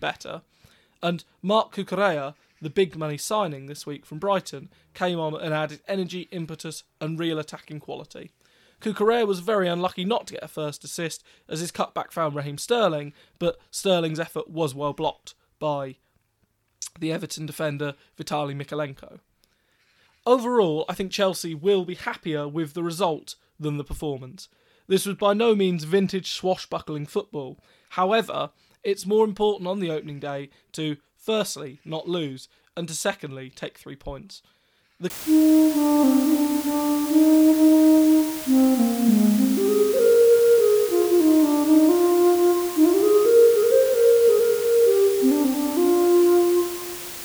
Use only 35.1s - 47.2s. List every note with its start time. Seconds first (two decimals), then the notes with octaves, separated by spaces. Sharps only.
35.27 D#4
35.73 D4
36.04 C4
36.26 D#4
36.33 D4
36.64 D4
37.10 D#4
37.55 D#4
38.47 C4
38.78 A#3
39.08 G#3
39.38 C4
39.57 G4
39.68 G#4
39.94 C5
39.99 A#4
40.30 A#4
40.59 G#4
40.90 F4
41.10 F4
41.20 D#4
41.43 D4
41.66 D#4
41.89 F4
42.76 D#4
42.85 F4
42.94 G4
43.03 G#4
43.26 A#4
43.55 G#4
43.63 A#4
43.71 C5
43.94 A#4
44.29 G#4
44.40 A#4
44.86 G4
45.22 C4
45.31 D4
45.44 C4
45.54 D4
45.77 F4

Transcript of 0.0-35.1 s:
better. And Marc Cucurella, the big money signing this week from Brighton, came on and added energy, impetus, and real attacking quality. Cucurella was very unlucky not to get a first assist as his cutback found Raheem Sterling, but Sterling's effort was well blocked by the Everton defender Vitaliy Mykolenko. Overall, I think Chelsea will be happier with the result than the performance. This was by no means vintage swashbuckling football. However, it's more important on the opening day to, firstly, not lose, and to, secondly, take three points. The